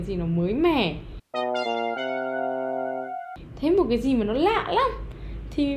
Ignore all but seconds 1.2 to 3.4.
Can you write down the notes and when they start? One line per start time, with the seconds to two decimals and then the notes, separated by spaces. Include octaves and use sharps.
1.34 B2 D#5
1.54 F5
1.65 A#2
1.75 F5
1.96 C3 F#5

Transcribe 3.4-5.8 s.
thấy một cái gì mà nó lạ lắm. Thì